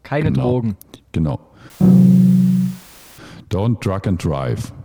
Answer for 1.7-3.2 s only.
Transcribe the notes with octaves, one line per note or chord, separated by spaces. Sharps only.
C3 E3 F#3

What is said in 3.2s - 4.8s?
Don't drug and drive.